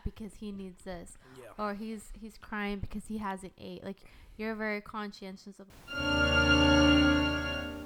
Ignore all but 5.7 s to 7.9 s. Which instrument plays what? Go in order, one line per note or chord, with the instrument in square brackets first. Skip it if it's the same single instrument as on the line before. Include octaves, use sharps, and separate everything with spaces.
[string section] D#2 C3 D4 C#5 F6